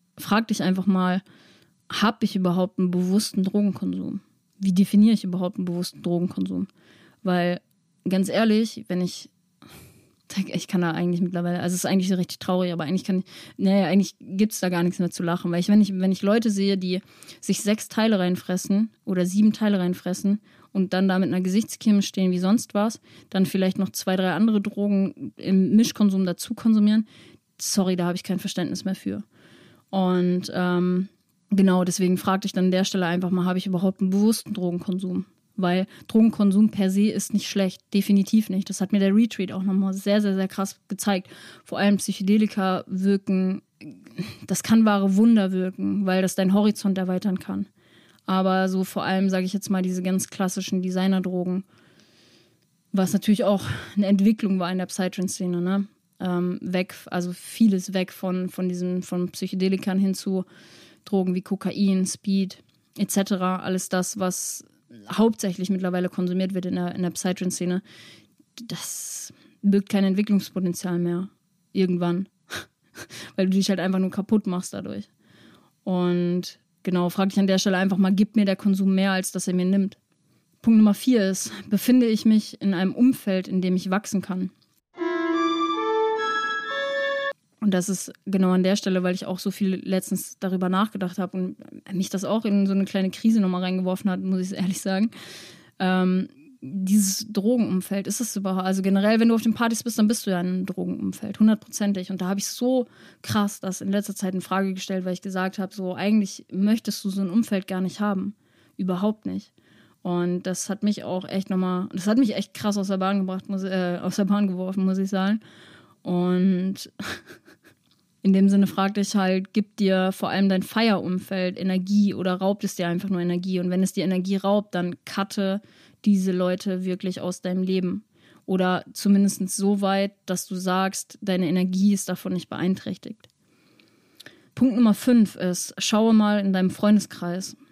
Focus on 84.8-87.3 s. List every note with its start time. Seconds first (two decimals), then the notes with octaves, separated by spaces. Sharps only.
84.95 E4 F4
85.34 D6
85.74 A4
86.17 E6 G#6
86.65 C#5 A6